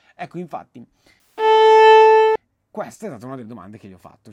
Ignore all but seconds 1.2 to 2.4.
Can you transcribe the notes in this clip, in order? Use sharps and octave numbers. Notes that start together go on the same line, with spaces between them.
A4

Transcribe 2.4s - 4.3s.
questa è stata una delle domande che gli ho fatto.